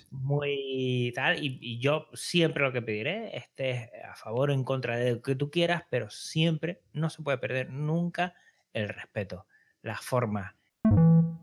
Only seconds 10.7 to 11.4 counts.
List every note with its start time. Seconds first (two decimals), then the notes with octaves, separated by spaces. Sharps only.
10.85 A3
10.91 G#2
10.97 E3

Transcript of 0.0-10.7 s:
Muy tal. Y, y, yo siempre lo que pediré, estés a favor o en contra de lo que tú quieras, pero siempre no se puede perder nunca el respeto, la forma,